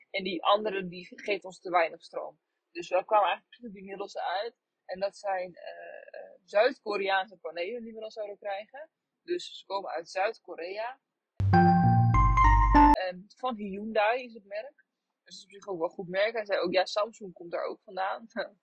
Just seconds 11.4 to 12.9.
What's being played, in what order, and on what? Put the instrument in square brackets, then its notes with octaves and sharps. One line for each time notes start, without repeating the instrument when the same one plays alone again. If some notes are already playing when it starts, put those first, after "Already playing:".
Already playing: [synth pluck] G2
F3 G5
A#2
G1 C6
C6
G1 A#5
D4 A5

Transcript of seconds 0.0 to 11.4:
En die andere, die geeft ons te weinig stroom. Dus we kwamen eigenlijk op die middelste uit. En dat zijn uh, Zuid-Koreaanse panelen die we dan zouden krijgen. Dus ze komen uit Zuid-Korea.